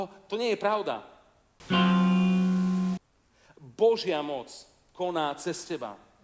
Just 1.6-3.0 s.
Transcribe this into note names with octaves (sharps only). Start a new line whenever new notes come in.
F#3 C4 F4